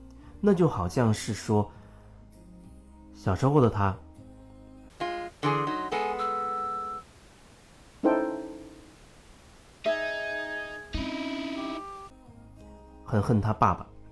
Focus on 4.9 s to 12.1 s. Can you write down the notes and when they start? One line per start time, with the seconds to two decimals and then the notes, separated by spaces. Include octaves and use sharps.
5.00 G#3 F4
5.43 D3 E3 G#4 C6
5.67 F#3 D#4
5.92 G#3 B3 A4 G#5
6.19 E6
8.03 C#4 D#4 E4 A4 C5 G5
9.86 D#4 G#4 E5
10.94 C4 C#4 D#4 E4
11.54 G4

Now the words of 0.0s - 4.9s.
那就好像是说，小时候的她